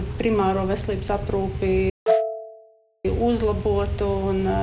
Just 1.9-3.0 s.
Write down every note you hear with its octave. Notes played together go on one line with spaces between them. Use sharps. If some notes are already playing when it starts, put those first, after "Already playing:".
A4 E5 F5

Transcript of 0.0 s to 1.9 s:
primāro veselības aprūpi